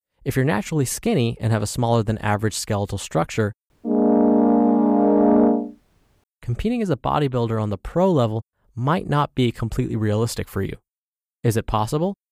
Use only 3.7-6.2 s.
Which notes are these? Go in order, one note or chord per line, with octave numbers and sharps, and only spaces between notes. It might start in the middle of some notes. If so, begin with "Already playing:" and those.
G#3 A#3 D4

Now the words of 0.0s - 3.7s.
If you're naturally skinny and have a smaller than average skeletal structure,